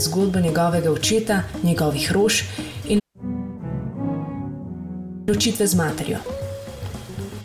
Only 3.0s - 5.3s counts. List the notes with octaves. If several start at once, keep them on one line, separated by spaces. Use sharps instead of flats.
F1 B1 G3 B3
C#2 A2 C3 E3 F#3 A3
A1 G#2 D#3 F3 B3 C#4
G1 D2 A2 F#3
E2 F#3